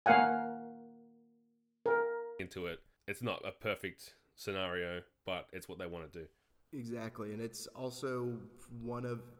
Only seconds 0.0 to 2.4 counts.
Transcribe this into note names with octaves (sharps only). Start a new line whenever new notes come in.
A#3 A#4 F5 F#5 G#5
A#4